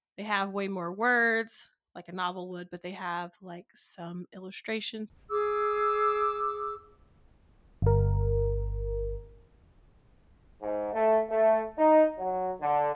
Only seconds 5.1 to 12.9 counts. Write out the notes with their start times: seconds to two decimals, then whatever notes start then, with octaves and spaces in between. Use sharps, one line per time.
5.30 G#4 D6 E6
7.82 G1 A#4
10.62 G#2
10.93 A3
11.30 A3
11.79 D#4
12.19 F#3
12.61 D3